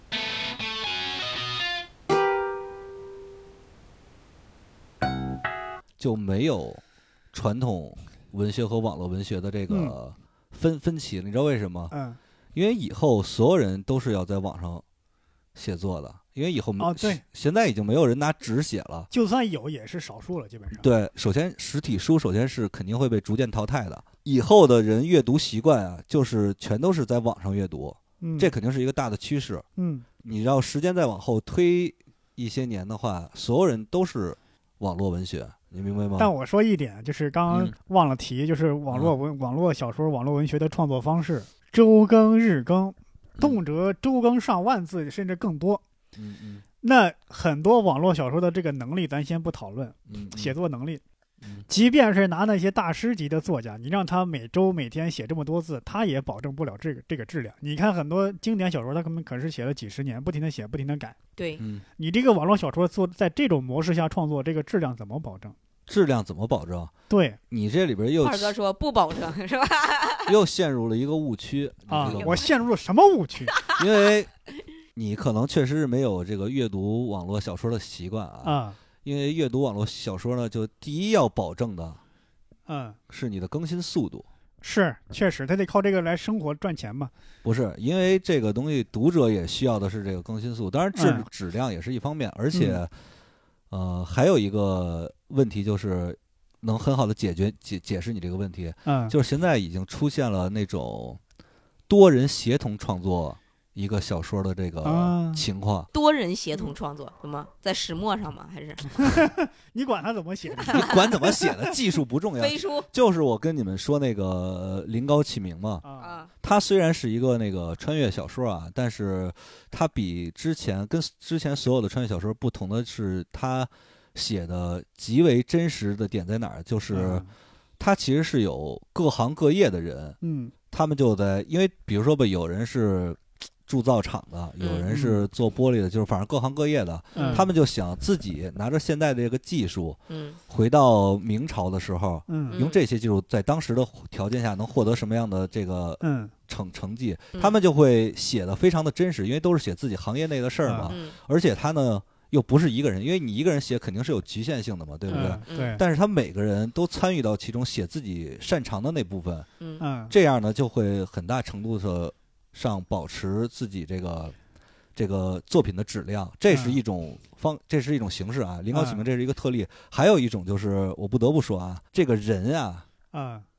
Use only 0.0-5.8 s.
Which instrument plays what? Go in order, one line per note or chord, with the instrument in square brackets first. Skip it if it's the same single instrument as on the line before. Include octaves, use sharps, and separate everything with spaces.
[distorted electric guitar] A3 B3
A3
F#4 G#5
F#4 D#5
F#4 D#5
F4
[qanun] G4 A#4 B4
[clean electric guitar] C2 [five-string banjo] F#5
[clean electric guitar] F#4 G#4 E5